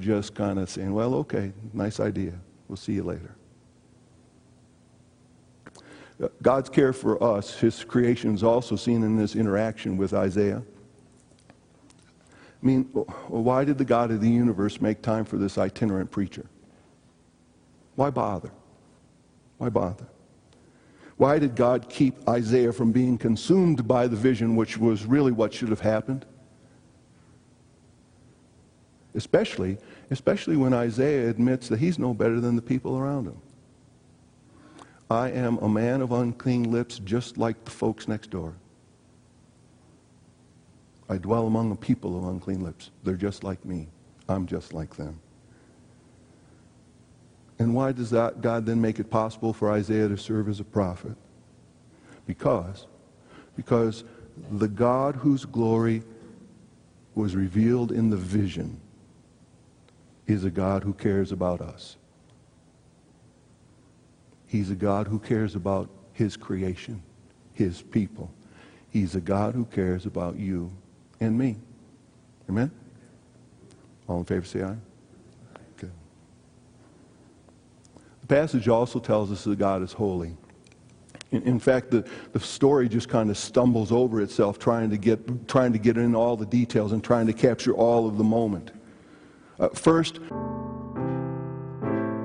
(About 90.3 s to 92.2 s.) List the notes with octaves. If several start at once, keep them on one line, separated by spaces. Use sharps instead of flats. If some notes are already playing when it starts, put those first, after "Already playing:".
Already playing: E2 C3 A3 D4 G4
C3 E3 C4
A2 A3 C4 E4 G4